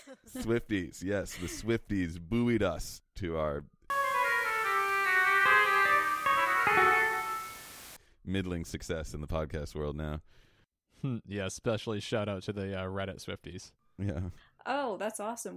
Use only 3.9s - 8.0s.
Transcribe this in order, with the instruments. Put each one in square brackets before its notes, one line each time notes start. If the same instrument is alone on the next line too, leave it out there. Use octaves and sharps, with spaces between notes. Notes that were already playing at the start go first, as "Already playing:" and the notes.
Already playing: [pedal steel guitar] C#5
[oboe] C5
B4
A#4
A4
G4
F#4
G4
G4
[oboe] G#4 [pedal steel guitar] C5
[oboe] G4
[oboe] D#4 [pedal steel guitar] D5
[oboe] D#4 [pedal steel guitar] C#5
[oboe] E4
F#4
A#4
[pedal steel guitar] G#4 [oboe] A4
[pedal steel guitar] F#4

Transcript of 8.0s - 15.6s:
middling success in the podcast world now. yeah, especially shout out to the uh, Reddit Swifties. Yeah. Oh, that's awesome.